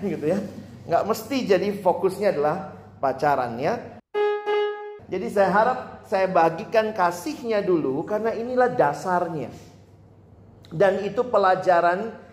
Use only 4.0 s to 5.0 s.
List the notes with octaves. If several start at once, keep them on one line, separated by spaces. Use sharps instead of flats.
G#4
G#4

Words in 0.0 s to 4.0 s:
gitu ya. Nggak mesti jadi fokusnya adalah pacarannya.